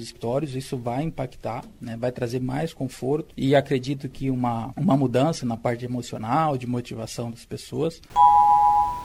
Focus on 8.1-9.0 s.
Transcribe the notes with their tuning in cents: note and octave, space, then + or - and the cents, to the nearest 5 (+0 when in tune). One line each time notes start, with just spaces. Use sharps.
G#5 +0 B5 -10